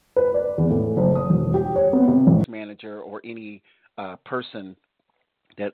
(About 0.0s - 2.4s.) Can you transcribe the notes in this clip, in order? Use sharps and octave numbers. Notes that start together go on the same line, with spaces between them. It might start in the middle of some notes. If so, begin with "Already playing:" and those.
B4
D5
E2
A2
F#1
D#6
E1
G4
C#5
B3
C3
A1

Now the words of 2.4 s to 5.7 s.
manager or any uh, person that